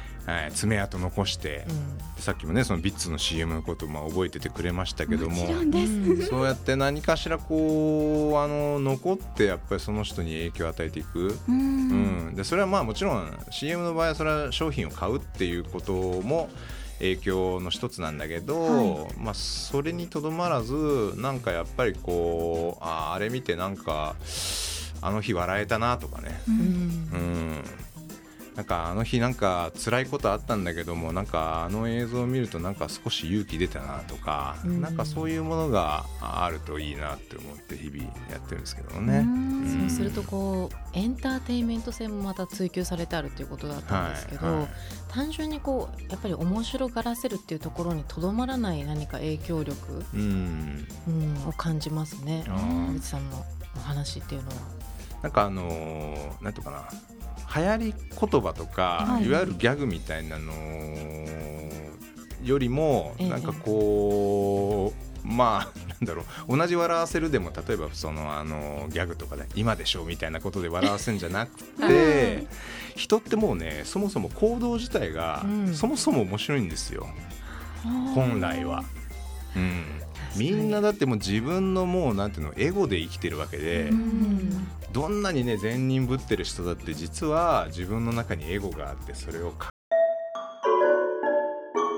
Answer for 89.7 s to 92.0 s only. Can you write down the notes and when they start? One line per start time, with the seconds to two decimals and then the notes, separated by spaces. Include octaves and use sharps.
89.91 E5
90.35 D6
90.63 F#4 A4 C#5 B5 C#6
90.81 E4 C5 D5
91.23 D#4 D5
91.75 E4 G#4 C#6 D6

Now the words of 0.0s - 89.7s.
はい、爪痕残して、さっきもねそのビッツの CM のことも覚えててくれましたけども そうやって何かしらこうあの残ってやっぱりその人に影響を与えていく、うん。うん、でそれはまあもちろん CM の場合はそれは商品を買うっていうことも 影響の一つなんだけど、はまあ、それにとどまらずなんかやっぱりこうあーあれ見てなんかあの日笑えたなとかね、ううんん。うん、なんかあの日なんか辛いことあったんだけどもなんかあの映像を見るとなんか少し勇気出たなとか、うん。なんかそういうものがあるといいなって思って日々やってるんですけどもね。うん。そうするとこうエンターテインメント性もまた追求されてあるっていうことだったんですけど、はいはい。単純にこうやっぱり面白がらせるっていうところにとどまらない何か影響力、うん。うん、を感じますね。さんのお話っていうのは。なんかあのーなんていうかな流行り言葉とか、はい。い、わゆるギャグみたいなのよりも、ええ。なんかこうまあなんだろう同じ笑わせるでも例えばそのあのギャグとかで「今でしょ」みたいなことで笑わせるんじゃなくて、人ってもうねそもそも行動自体が、うん。そもそも面白いんですよ。本来は。うん。みんなだってもう自分のもうなんていうのエゴで生きてるわけで、うんどんなにね善人ぶってる人だって実は自分の中にエゴがあってそれを